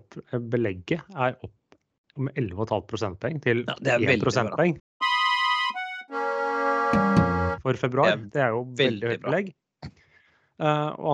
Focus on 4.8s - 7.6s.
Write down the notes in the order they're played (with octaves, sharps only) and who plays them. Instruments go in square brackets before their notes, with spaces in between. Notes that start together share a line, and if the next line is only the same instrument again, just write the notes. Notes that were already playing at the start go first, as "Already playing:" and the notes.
[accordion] B5 C6 D#6
F#5
A#3 C#4
[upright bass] G3
F2